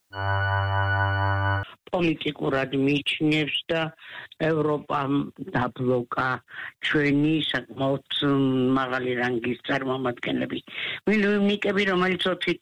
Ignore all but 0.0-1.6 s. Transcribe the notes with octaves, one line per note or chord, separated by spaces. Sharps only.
G2 F#6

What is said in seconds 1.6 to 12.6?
პოლიტიკურად მიიჩნევს და ევროპამ დაბლოკა ჩვენი საკმაოდ მაღალი რანგის წარმომადგენლები. მილიონიკები, რომელიც